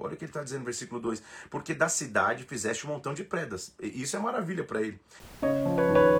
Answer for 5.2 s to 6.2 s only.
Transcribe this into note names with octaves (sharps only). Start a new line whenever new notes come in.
C#3 C#5 D#5
F3
B4 C#5
D#2
B4 C#5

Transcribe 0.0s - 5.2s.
Olha o que ele está dizendo no versículo 2. Porque da cidade fizeste um montão de predas. Isso é maravilha para ele.